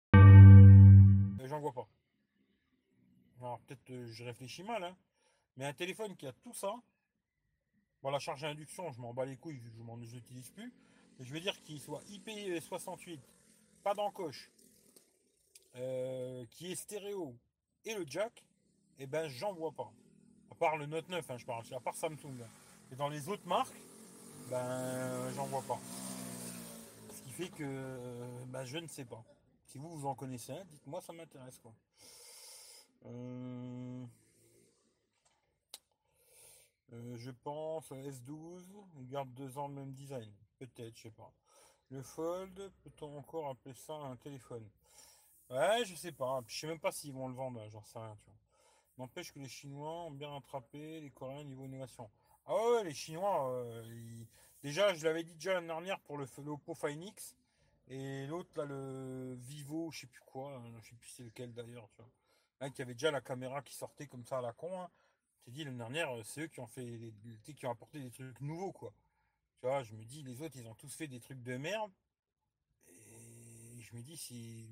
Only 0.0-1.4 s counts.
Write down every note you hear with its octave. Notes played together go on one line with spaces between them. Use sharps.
G2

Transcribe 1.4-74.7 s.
j'en vois pas. Alors peut-être je réfléchis mal, hein. Mais un téléphone qui a tout ça, bon la charge à induction, je m'en bats les couilles, je m'en utilise plus. Mais je veux dire qu'il soit IP68, pas d'encoche, euh, qui est stéréo et le jack, et eh ben j'en vois pas. À part le Note 9, hein, je parle, à part Samsung. Et dans les autres marques, ben j'en vois pas. Ce qui fait que ben, je ne sais pas. Si vous vous en connaissez un, dites-moi, ça m'intéresse quoi. Euh, euh, je pense S12, il garde deux ans le même design. Peut-être, je sais pas. Le Fold, peut-on encore appeler ça un téléphone? Ouais, je sais pas. je sais même pas s'ils vont le vendre, j'en sais rien, tu vois. N'empêche que les Chinois ont bien rattrapé les Coréens niveau innovation. Ah ouais, les Chinois, euh, déjà, je l'avais dit déjà l'année dernière pour le, Oppo Find. Et l'autre, là, le Vivo, je sais plus quoi, hein, je sais plus c'est lequel d'ailleurs, tu vois. Un qui avait déjà la caméra qui sortait comme ça à la con. Hein. Tu dit l'année dernière, euh, c'est eux qui ont fait, qui ont apporté des trucs nouveaux, quoi. Tu vois, je me dis, les autres, ils ont tous fait des trucs de merde. Et je me dis, si.